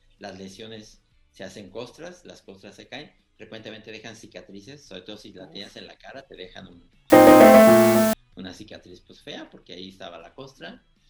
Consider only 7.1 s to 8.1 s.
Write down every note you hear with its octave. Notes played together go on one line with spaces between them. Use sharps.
A#2 C4 D#4
C4 D#4
A3 C4
A3
A#2
A3